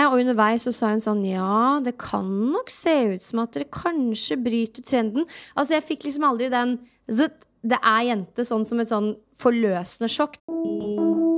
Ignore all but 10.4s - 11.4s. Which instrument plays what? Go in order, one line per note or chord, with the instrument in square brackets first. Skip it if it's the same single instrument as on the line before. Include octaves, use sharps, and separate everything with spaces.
[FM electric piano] E4
G#3
G#3
E4
E4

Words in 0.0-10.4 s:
Og underveis så sa hun sånn Ja, det kan nok se ut som at dere kanskje bryter trenden. Altså, jeg fikk liksom aldri den Det er jente, sånn som et sånn forløsende sjokk.